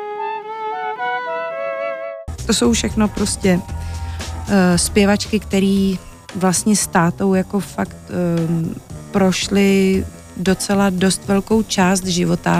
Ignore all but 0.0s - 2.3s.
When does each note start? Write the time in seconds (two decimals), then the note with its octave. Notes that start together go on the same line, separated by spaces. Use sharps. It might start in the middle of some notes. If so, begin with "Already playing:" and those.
Already playing: G#4
0.18 A5
0.45 A4
0.72 F#5
0.98 B4 F#5
1.26 E5
1.54 C#5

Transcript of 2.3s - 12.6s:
To jsou všechno prostě uh, zpěvačky, který vlastně s tátou jako fakt um, prošly docela dost velkou část života.